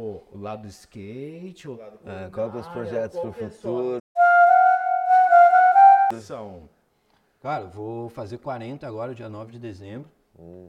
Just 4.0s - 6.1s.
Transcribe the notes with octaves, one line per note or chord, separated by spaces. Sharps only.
F5
F#5
F#5
F5
F#5
G5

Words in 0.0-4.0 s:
o lado do skate, o lado É, qual que é os projetos qual pro que é a sua futuro?